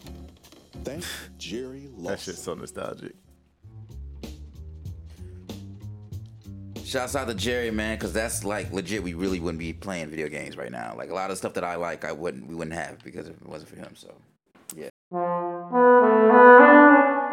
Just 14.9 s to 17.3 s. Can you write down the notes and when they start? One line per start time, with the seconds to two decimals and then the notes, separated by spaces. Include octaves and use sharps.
15.13 F3
15.72 B3
16.01 A3
16.30 B3
16.59 D4
16.89 C#4